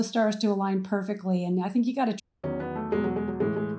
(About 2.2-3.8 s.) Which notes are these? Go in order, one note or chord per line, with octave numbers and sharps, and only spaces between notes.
E2 D#3 F#3 C#4
B3
A3
E2 B2 F#3 G#3
F#3
G#3
F#3
A2 E3 G#3
G#3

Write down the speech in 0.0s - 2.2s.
stars to align perfectly. And i think you got to